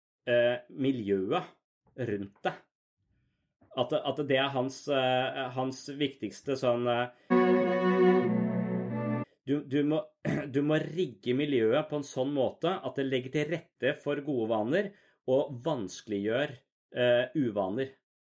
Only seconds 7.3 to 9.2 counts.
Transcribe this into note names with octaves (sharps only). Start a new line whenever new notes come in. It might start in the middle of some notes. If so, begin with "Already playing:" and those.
Already playing: F#3 B3 F#4 C#5
F#3 B3 F#4
B2 F#3 A3
B2 A3 D4